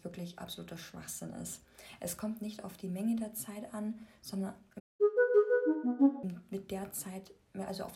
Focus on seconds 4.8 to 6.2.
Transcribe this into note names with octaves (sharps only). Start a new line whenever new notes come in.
G#4
B4
G#4
B4
D#4
B3
C#4